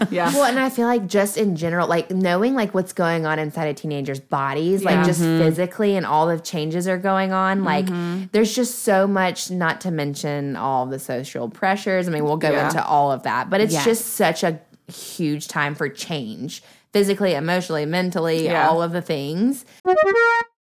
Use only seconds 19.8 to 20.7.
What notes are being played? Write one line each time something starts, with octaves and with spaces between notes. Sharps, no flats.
F#4
D#5
G4
A#4